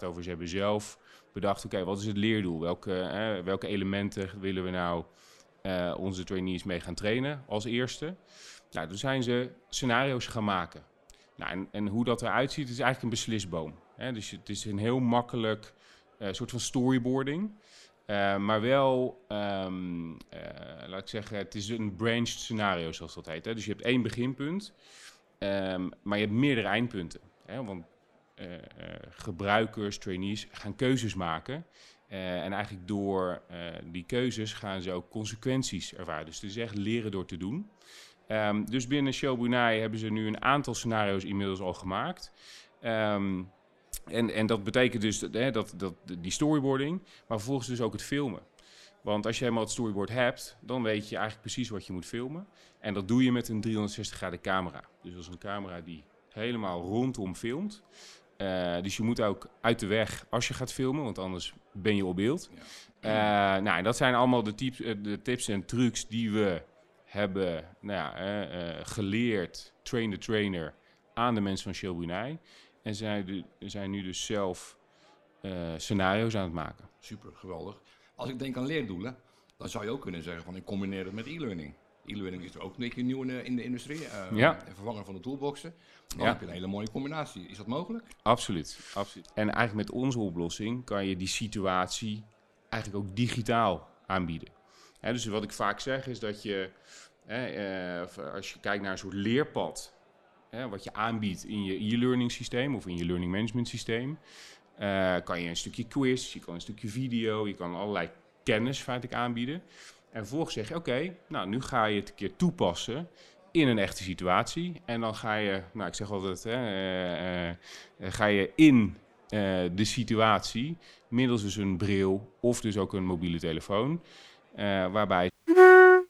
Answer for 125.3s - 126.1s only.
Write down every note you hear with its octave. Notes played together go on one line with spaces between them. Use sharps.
E4
F#4